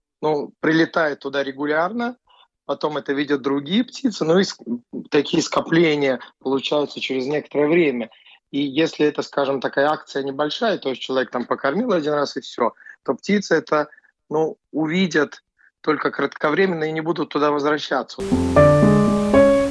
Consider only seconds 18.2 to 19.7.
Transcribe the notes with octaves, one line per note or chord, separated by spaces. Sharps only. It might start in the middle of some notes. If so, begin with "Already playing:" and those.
Already playing: G3
F2
D3 D5
G#3
G#3
C#4 C#5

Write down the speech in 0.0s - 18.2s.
ну, прилетают туда регулярно, потом это видят другие птицы, ну и такие скопления получаются через некоторое время– и если это, скажем, такая акция небольшая, то есть человек там покормил один раз и все, то птицы это ну, увидят только кратковременно и не будут туда возвращаться.